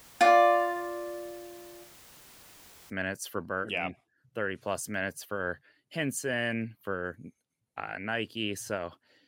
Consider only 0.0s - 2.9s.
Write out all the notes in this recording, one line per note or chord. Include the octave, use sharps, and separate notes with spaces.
F4 D5